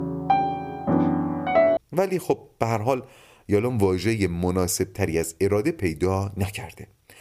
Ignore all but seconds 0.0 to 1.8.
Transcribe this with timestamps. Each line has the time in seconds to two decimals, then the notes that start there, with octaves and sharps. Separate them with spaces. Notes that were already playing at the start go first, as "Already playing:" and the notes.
Already playing: E2 C#3 F#3
0.30 G5
0.87 F#2 E3 B3 D4
1.47 F#5
1.55 E5